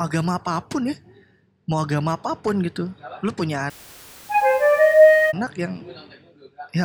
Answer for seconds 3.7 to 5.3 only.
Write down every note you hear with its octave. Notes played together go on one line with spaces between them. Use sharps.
G#5
C5
D5
D#5
D#5